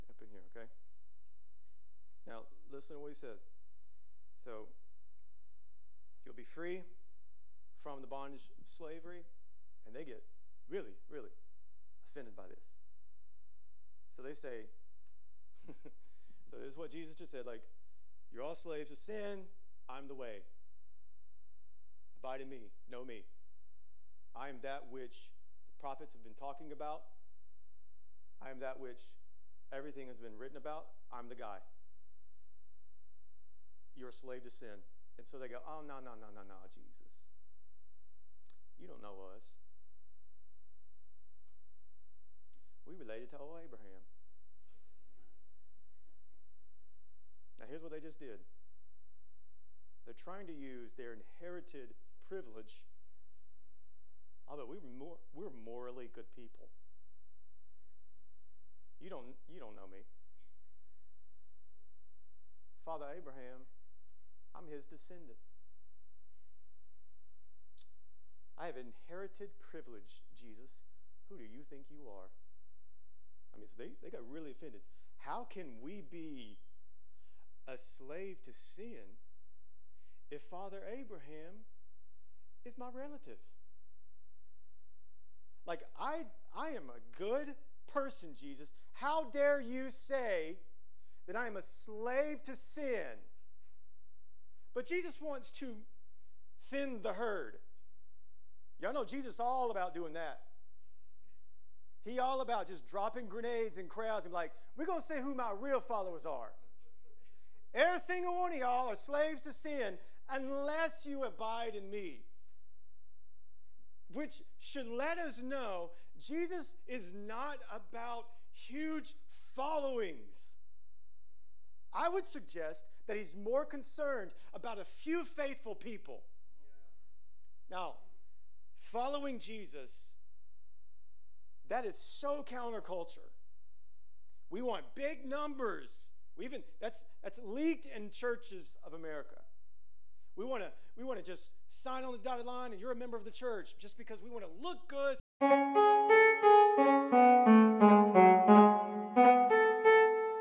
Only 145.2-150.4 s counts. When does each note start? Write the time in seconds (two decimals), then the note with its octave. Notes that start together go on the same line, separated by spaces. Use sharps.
145.42 C#4
145.75 G#4
146.10 A4
146.43 G#4
146.77 C#4
147.12 B3
147.46 A3
147.81 G#3
148.15 F#3
148.48 G#3
149.17 B3
149.50 A4
149.85 A4